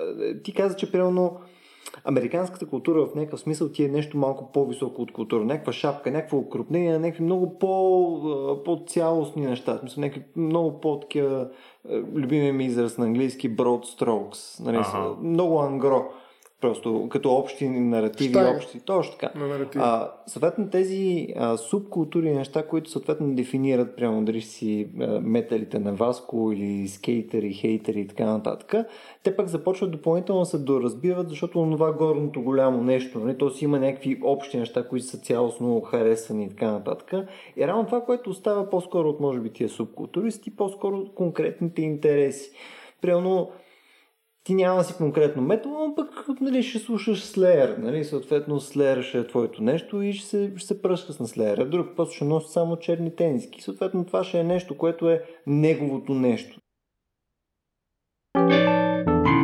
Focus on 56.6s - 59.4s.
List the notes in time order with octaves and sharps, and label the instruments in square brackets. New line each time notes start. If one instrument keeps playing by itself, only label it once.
[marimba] F3 B4 [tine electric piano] C#4 G4
[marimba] A2 [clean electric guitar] D#4 C#5 D5
[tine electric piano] A5
E2 D4 A4
[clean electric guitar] B2 D3 D#3 [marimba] C#4 E4 [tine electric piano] B5 C6 C7